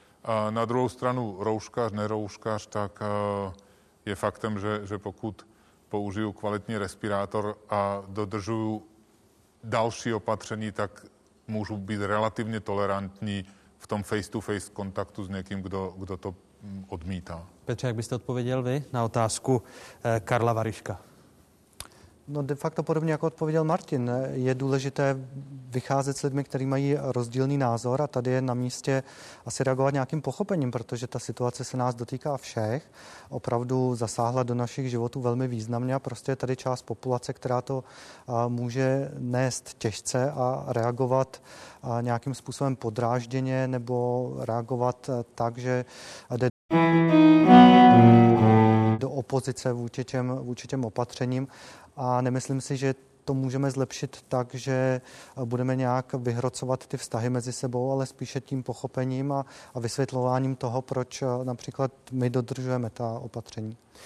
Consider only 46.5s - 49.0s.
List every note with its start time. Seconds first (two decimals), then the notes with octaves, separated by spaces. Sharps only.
46.72 E3
47.10 D#4
47.44 F#3 B3
47.90 A#2
48.38 A2